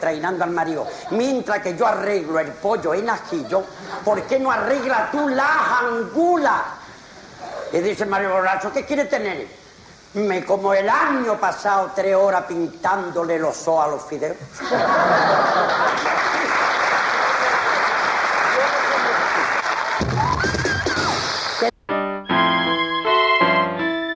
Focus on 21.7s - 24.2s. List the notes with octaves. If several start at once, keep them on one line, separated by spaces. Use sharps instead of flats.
G3 D4 D#5
F2 A2 F3 C6 G#6
E3
F#4 A4 E5 C6
G2 F3 C#4
E4 A6